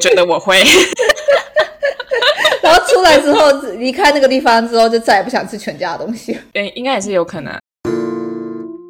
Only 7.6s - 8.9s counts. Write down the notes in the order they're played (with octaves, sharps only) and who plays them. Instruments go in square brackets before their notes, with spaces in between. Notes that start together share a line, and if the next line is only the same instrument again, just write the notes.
[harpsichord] A#2 D3 [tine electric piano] E4 [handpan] F4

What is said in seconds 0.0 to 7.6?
觉得我会，出来之后离开那个地方之后，就再也不想吃全家的东西。对，应该也是有可能。